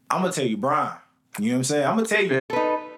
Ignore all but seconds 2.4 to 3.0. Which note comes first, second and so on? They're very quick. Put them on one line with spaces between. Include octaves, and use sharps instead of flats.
A4 B4 D#4